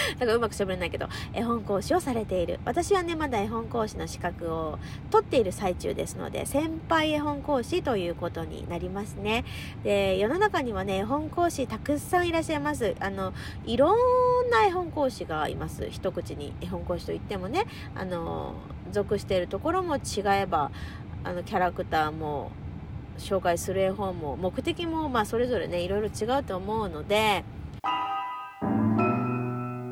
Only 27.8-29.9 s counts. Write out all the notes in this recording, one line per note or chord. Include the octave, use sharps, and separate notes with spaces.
G5 B5 D#6 E7 F7
A1 G2
B2 F5 E6 D#7